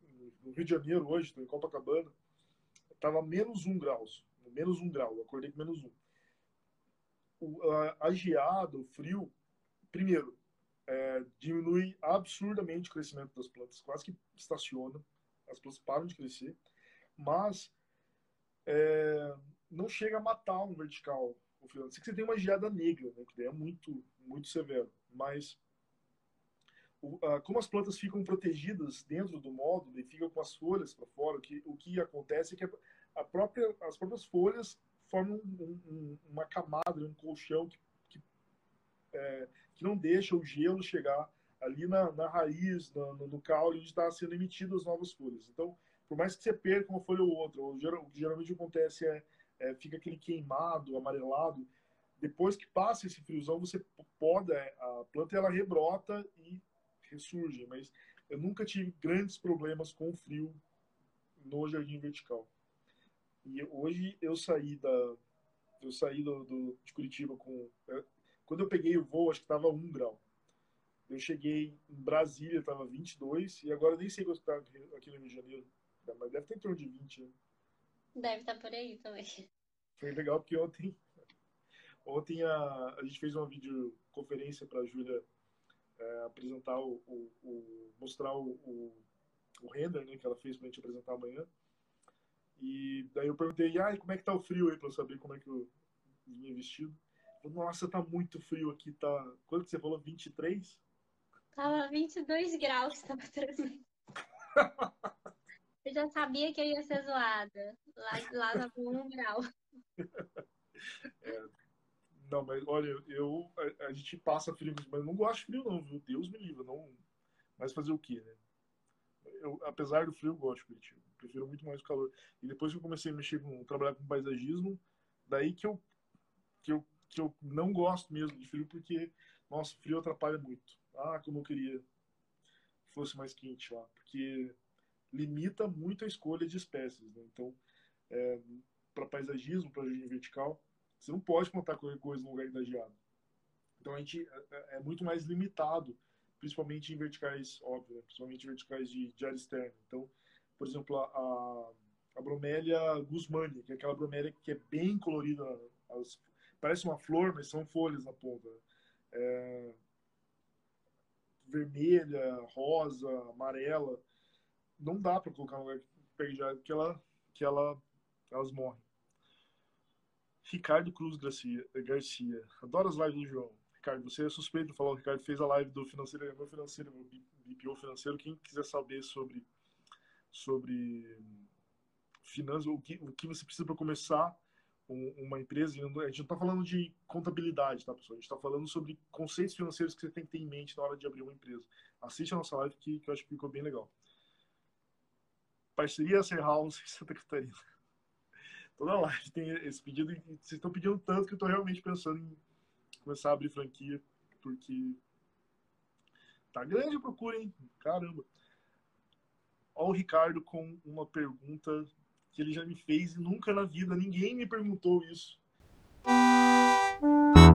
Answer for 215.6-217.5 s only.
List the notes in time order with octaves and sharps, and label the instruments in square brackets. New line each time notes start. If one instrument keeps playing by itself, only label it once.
[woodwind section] B3 [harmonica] G4 B4
[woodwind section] D4
[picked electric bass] E2 [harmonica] F#4 C#6 E6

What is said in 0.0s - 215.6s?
no Rio de Janeiro hoje, estou em Copacabana, estava menos um graus, menos um grau, acordei com menos um. O, a, a geada, o frio, primeiro, é, diminui absurdamente o crescimento das plantas, quase que estaciona, as plantas param de crescer, mas é, não chega a matar um vertical. O Se você tem uma geada negra, né, que é muito, muito severo, mas o, a, como as plantas ficam protegidas dentro do módulo e ficam com as folhas para fora, o que, o que acontece é que a própria, as próprias folhas formam um, um, uma camada, um colchão que, que, é, que, não deixa o gelo chegar ali na, na raiz, no, no caule, onde está sendo emitidas as novas folhas. Então, por mais que você perca uma folha ou outra, o que geralmente acontece é, é, fica aquele queimado, amarelado. Depois que passa esse friozão, você poda a planta ela rebrota e ressurge. Mas eu nunca tive grandes problemas com o frio no jardim vertical. E hoje eu saí da eu saí do, do de Curitiba com é, quando eu peguei o voo acho que estava 1 grau. Eu cheguei em Brasília, estava 22 e agora nem sei quanto está aqui no Rio de Janeiro. Mas deve ter em torno de 20, né? Deve estar tá por aí também. Foi legal porque ontem, ontem a, a gente fez uma videoconferência para a Júlia é, apresentar o, o, o mostrar o, o, o, render né, que ela fez para a gente apresentar amanhã. E daí eu perguntei, ah, como é que tá o frio aí para saber como é que eu vinha vestido. Nossa, tá muito frio aqui, tá. Quanto você falou? 23? Tava 22 graus, tava tremendo. Eu já sabia que eu ia ser zoada. Lá, lá tava um grau. É, não, mas olha, eu, a, a, gente passa frio, mas eu não gosto de frio, não, viu? Deus me livre, não. Mas fazer o quê, né? Eu, apesar do frio, eu gosto de Curitiba. Prefiro muito mais o calor. E depois que eu comecei a mexer com, trabalhar com paisagismo, daí que eu, que eu, que eu não gosto mesmo de frio, porque, nossa, frio atrapalha muito. Ah, como eu queria que fosse mais quente lá. Porque limita muito a escolha de espécies. Né? Então, é, para paisagismo, para jardim vertical, você não pode plantar qualquer coisa no lugar endagiado. Então, a gente é, é, é muito mais limitado, principalmente em verticais, óbvio, né? principalmente em verticais de, de área externa. Então, por exemplo, a, a bromélia guzmani, que é aquela bromélia que é bem colorida, as, parece uma flor, mas são folhas na ponta. É, vermelha, rosa, amarela não dá para colocar no lugar já que ela que ela elas morrem. Ricardo Cruz Garcia, Garcia. Adoro as lives do João. Ricardo, você é suspeito de falar. O Ricardo fez a live do financeiro, meu financeiro, meu BPO financeiro. Quem quiser saber sobre sobre finanças, o que, o que você precisa para começar uma empresa, a gente não está falando de contabilidade, tá, pessoal? A gente está falando sobre conceitos financeiros que você tem que ter em mente na hora de abrir uma empresa. Assiste a nossa live que, que eu acho que ficou bem legal. Parceria Ser House em Santa Catarina. Toda live tem esse pedido. Vocês estão pedindo tanto que eu estou realmente pensando em começar a abrir franquia, porque tá grande a procura, hein? Caramba. Olha o Ricardo com uma pergunta que ele já me fez e nunca na vida ninguém me perguntou isso.